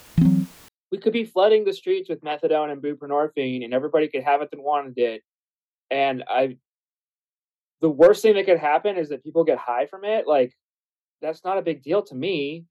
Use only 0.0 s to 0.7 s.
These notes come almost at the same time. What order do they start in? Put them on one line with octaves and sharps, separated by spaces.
E3 C4 F#3